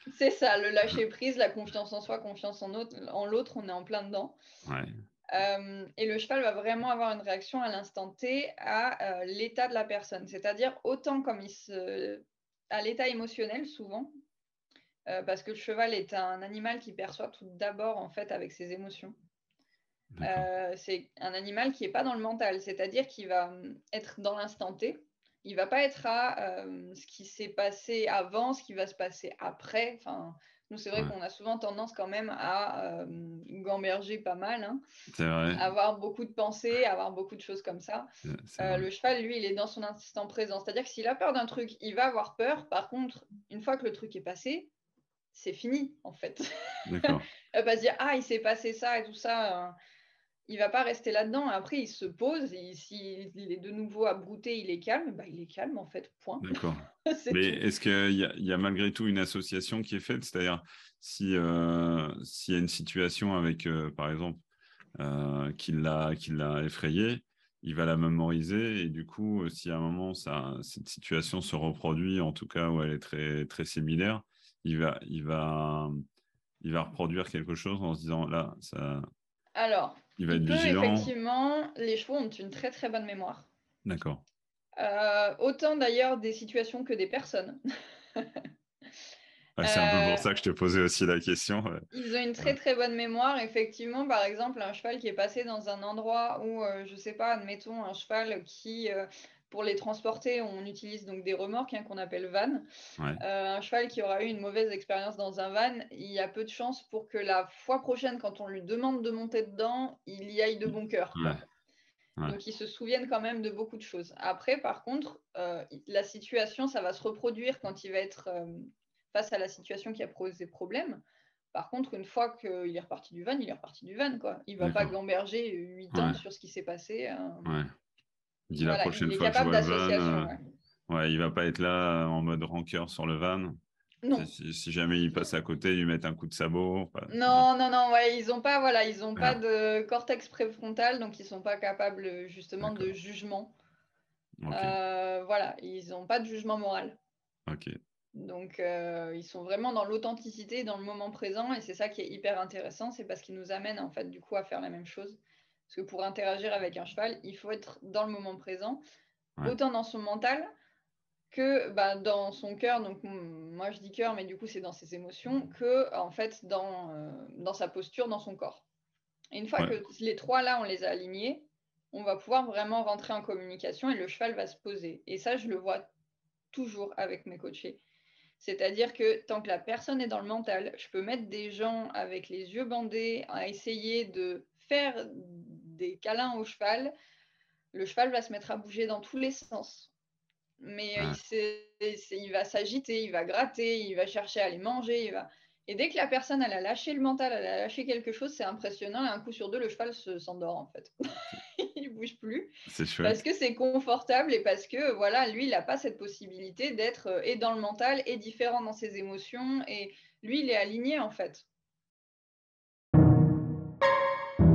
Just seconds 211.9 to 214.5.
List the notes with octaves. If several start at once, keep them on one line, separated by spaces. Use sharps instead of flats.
F#2 B2 D#3
C#5 A#5 C6 G#6 C#7
E2 G2 E3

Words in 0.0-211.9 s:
C'est ça, le lâcher prise, la confiance en soi, confiance en l'autre, on est en plein dedans. Ouais. Euh, et le cheval va vraiment avoir une réaction à l'instant T à euh, l'état de la personne. C'est-à-dire autant comme il se... à l'état émotionnel souvent, euh, parce que le cheval est un animal qui perçoit tout d'abord en fait avec ses émotions. C'est un animal qui n'est pas dans le mental, c'est-à-dire qu'il va être dans l'instant T. Il va pas être à ce qui s'est passé avant, ce qui va se passer après. Enfin, nous, c'est vrai qu'on a souvent tendance quand même à euh, gamberger pas mal, hein. avoir beaucoup de pensées, avoir beaucoup de choses comme ça. Euh, le cheval, lui, il est dans son instant présent. C'est-à-dire que s'il a peur d'un truc, il va avoir peur. Par contre, une fois que le truc est passé, c'est fini, en fait. il va pas se dire, ah, il s'est passé ça et tout ça. Euh, il va pas rester là-dedans. Après, il se pose. S'il est de nouveau à brouter, il est calme. Bah, il est calme, en fait. Point. D'accord. Mais est-ce qu'il y, a malgré tout une association qui est faite? C'est-à-dire, si euh, s'il y a une situation avec, euh, par exemple, euh, qui l'a effrayé, il va la mémoriser. Et du coup, si à un moment, ça, cette situation se reproduit, en tout cas où elle est très, très similaire, il va, il, va, il va reproduire quelque chose en se disant, là, ça alors, il va être effectivement, les chevaux ont une très très bonne mémoire. D'accord. Euh, autant d'ailleurs des situations que des personnes. c'est un peu pour euh, ça que je te posais aussi la question. Ils ont une très très bonne mémoire. Effectivement, par exemple, un cheval qui est passé dans un endroit où, euh, je ne sais pas, admettons un cheval qui pour les transporter, on utilise donc des remorques hein, qu'on appelle van. Euh, un cheval qui aura eu une mauvaise expérience dans un van, il y a peu de chances pour que la fois prochaine, quand on lui demande de monter dedans, il y aille de bon cœur. Donc, il se souviennent quand même de beaucoup de choses. Après, par contre, euh, la situation, ça va se reproduire quand il va être euh, face à la situation qui a posé problème. Par contre, une fois qu'il est reparti du van, il est reparti du van. Quoi. Il ne va pas gamberger 8 ans sur ce qui s'est passé. Il dit la prochaine fois que je vois le van, euh, ouais. il va pas être là en mode rancœur sur le van. Non. Si, jamais il passe à côté, lui mettre un coup de sabot. Non, non, non, ouais, ils n'ont pas, voilà, ils ont pas ah. de cortex préfrontal, donc ils sont pas capables justement de jugement. Euh, voilà, ils n'ont pas de jugement moral. Ok. Donc euh, ils sont vraiment dans l'authenticité, dans le moment présent, et c'est ça qui est hyper intéressant, c'est parce qu'ils nous amènent en fait du coup à faire la même chose. Parce que pour interagir avec un cheval, il faut être dans le moment présent, autant dans son mental que bah, dans son cœur. Donc moi je dis cœur, mais du coup c'est dans ses émotions, que en fait dans, euh, dans sa posture, dans son corps. Et une fois que les trois là, on les a alignés, on va pouvoir vraiment rentrer en communication et le cheval va se poser. Et ça, je le vois toujours avec mes coachés. C'est-à-dire que tant que la personne est dans le mental, je peux mettre des gens avec les yeux bandés à essayer de faire des câlins au cheval, le cheval va se mettre à bouger dans tous les sens. Mais il, va s'agiter, il va gratter, il va chercher à aller manger. Il va... Et dès que la personne elle a lâché le mental, elle a lâché quelque chose, c'est impressionnant. Et un coup sur deux, le cheval s'endort en fait. il bouge plus. C'est chouette. Parce que c'est confortable et parce que voilà, lui, il n'a pas cette possibilité d'être euh, et dans le mental et différent dans ses émotions. Et lui, il est aligné en fait.